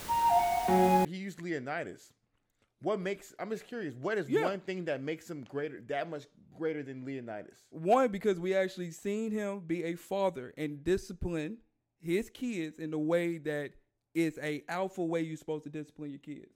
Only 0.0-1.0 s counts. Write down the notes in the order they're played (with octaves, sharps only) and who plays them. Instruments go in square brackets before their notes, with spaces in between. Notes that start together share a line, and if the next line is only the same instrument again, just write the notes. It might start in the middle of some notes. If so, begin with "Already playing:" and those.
[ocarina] A#5
F5
F#5
[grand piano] F#3 [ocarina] G#5